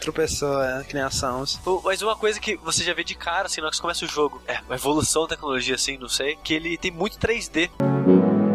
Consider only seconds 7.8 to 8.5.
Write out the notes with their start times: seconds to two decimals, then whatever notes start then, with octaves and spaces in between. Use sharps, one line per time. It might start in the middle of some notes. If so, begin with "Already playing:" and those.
Already playing: C#3 F#3 A3 C#4
8.05 F#2 A2 E3 G#3 B3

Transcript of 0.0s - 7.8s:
Tropeçou, é, que nem a Samus. Mas uma coisa que você já vê de cara, assim, na hora que você começa o jogo, é uma evolução da tecnologia, assim, não sei, que ele tem muito 3D,